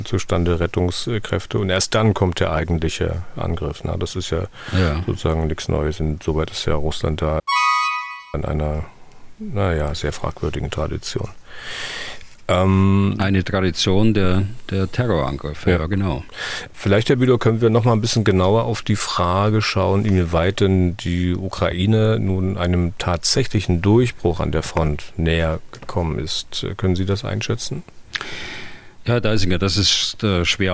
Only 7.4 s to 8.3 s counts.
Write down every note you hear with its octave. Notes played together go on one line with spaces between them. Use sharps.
B5 C#6 D#6